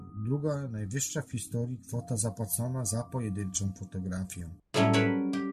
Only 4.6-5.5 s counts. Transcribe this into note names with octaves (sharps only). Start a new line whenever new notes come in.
A2 F#3 G3 A3 C#4 C#5
A#4 B4 C#5 A5 B5
G4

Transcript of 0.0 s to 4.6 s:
druga najwyższa w historii kwota zapłacona za pojedynczą fotografię.